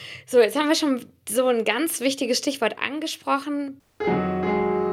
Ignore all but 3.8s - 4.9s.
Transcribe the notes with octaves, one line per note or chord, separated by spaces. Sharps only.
G#4
F2 D#3 F#3 F#4
G#3 G#4